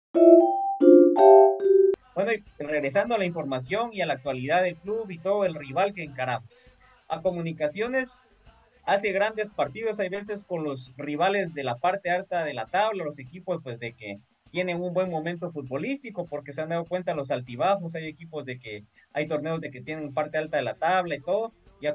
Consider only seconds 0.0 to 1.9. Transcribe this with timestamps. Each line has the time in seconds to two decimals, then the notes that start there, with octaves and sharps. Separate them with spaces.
0.14 E4 F4 C#5 D#5 E5
0.40 G5
0.80 C#4 D4 F4 F#4 C5
1.16 G4 C#5 E5 F5 G5 A5
1.60 F#4 G4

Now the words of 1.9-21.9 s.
Bueno, regresando a la información y a la actualidad del club y todo el rival que encaramos. A comunicaciones hace grandes partidos, hay veces con los rivales de la parte alta de la tabla, los equipos pues de que tienen un buen momento futbolístico porque se han dado cuenta los altibajos, hay equipos de que hay torneos de que tienen parte alta de la tabla y todo, y a